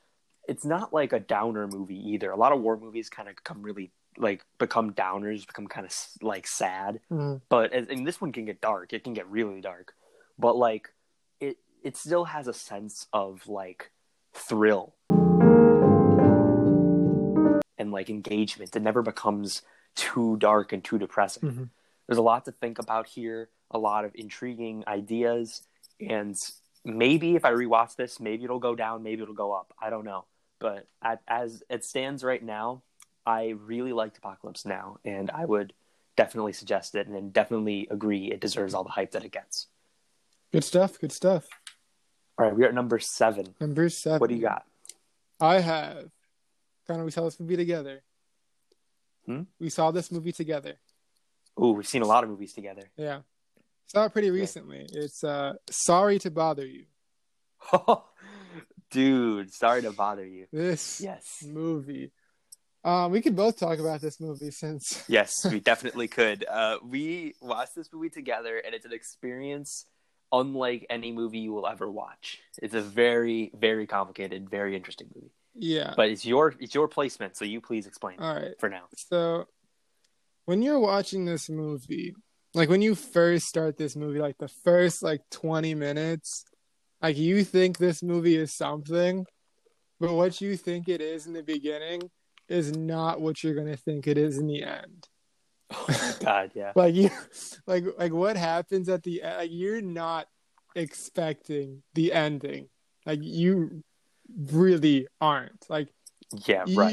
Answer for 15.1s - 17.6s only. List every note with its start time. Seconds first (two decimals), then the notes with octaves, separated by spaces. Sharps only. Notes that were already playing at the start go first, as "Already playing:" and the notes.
Already playing: F2 D3 G#3
15.40 D#2 D#3 G#3 A#3
15.82 G#1 G2 D3 F3 G#3 C4
16.19 C4
16.22 C2 A#2 G#3 D4
16.64 F2 D3 G3
17.05 D#2 D3 G3
17.36 D#4
17.45 D4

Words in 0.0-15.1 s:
It's not like a downer movie either. A lot of war movies kind of become really like become downers become kind of like sad. Mhm. but and this one can get dark. It can get really dark. But like it it still has a sense of like thrill